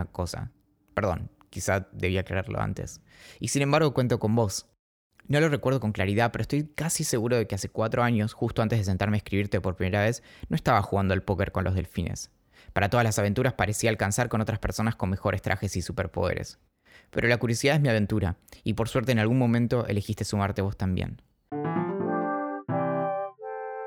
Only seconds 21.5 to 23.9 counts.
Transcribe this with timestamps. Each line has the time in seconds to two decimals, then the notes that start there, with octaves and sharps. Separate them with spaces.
21.52 D3
21.64 E3
21.76 F3
21.88 G3
22.00 F3 A3 D4 G4 C5
22.68 C3 E3 G4 D5 G5 C6
23.38 A4 C5 G5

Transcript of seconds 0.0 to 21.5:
cosa. Perdón, quizá debía aclararlo antes. Y sin embargo cuento con vos. No lo recuerdo con claridad, pero estoy casi seguro de que hace cuatro años, justo antes de sentarme a escribirte por primera vez, no estaba jugando al póker con los delfines. Para todas las aventuras parecía alcanzar con otras personas con mejores trajes y superpoderes. Pero la curiosidad es mi aventura, y por suerte en algún momento elegiste sumarte vos también.